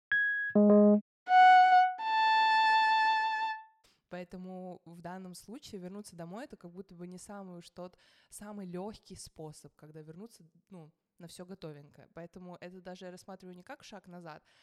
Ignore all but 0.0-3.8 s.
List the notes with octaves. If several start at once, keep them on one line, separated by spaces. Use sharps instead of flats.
G#6
G#3
G#3
F#5
A5